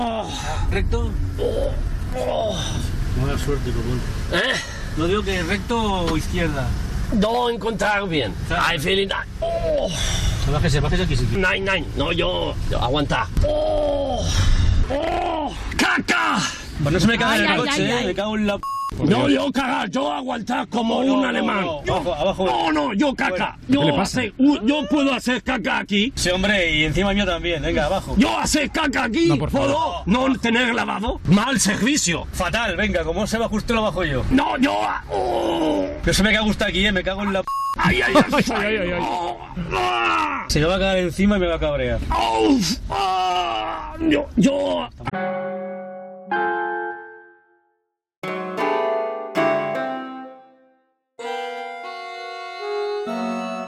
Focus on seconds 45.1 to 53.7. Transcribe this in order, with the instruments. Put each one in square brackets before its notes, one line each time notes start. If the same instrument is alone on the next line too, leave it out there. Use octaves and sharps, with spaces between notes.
[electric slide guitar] G3 C#5 F#5
[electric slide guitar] F4 A4 [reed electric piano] G#5 G6
[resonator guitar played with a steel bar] G#2 F#3
A3 B3 D4 G4 G#4
G2 D3 G#3 E4 F#4 G4
C4
[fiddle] B3 G5 [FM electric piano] A#4 B4 [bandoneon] F5
[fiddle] F#4
[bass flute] G#4
[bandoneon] F#3 B3 E6 [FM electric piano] A#3 F5 [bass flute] E5